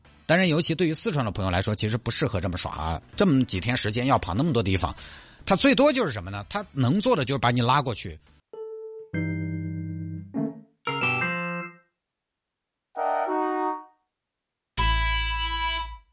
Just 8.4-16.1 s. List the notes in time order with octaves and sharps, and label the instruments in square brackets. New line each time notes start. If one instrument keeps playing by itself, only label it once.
[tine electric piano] A4
G2 E3 G3 D#4 G6 C7
D#3 A3 A#3 C#4
[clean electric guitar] C#3 A#4 [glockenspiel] E6 C7
[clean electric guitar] G2 B2 G4 [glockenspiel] E7
[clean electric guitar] F3 [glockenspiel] G6 A#6 C7
[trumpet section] D4 A#4 D#5 E5 F#5 G5
D#4 F#4
[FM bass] A1 [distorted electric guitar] E4 [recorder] B5